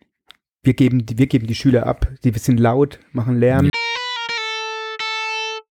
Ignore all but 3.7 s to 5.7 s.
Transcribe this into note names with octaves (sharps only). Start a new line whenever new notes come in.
A#4
B4
A#4
A#4
A4
A4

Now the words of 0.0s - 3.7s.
Wir geben, die- wir geben die Schüler ab. Die sind laut, machen Lärm.